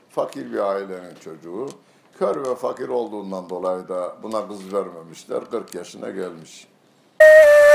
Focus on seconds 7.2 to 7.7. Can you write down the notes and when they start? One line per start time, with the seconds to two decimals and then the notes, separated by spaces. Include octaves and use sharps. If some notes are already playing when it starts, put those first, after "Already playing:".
Already playing: D#5
7.43 D5